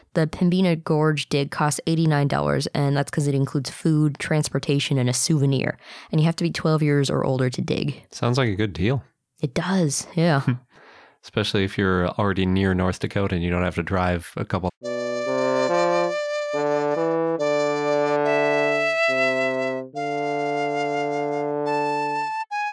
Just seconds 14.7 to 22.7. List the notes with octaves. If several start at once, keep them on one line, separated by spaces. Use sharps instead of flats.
B2 D5
C3
F3
D3
E3
D3 D5
E5
C3
D3 F5
A5
G#5